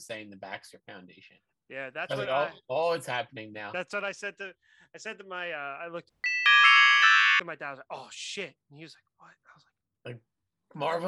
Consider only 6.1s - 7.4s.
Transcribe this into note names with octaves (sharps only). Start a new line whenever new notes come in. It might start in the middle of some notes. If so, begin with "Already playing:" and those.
B6 E7
D6 G#6 A#6 D7 D#7 G7
C#6 E6 C7 C#7 F7
G#6 C#7 F#7
E6 F#6 G6 A6 E7 G7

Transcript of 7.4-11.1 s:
at my dad. I was like, oh shit, and he was like, what? I was like, like Marvel